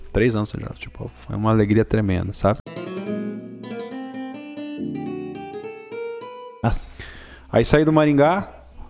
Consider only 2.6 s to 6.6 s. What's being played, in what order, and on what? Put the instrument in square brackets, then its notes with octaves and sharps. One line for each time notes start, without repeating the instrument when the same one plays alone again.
[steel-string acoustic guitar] E3
F3
F#3
G3
[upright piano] A#2 F#3 A3 C4 E4 [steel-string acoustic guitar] G#3
[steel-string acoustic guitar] B3
A#3
B3
C4
C4
D4
D4
[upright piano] F2 D3 F3 A3
[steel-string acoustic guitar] G4
F#4
G4
G#4
A4
A#4
B4